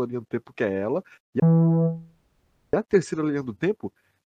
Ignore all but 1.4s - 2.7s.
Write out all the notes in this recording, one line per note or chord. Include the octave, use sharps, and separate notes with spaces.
E3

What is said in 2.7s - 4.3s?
a terceira linha do tempo,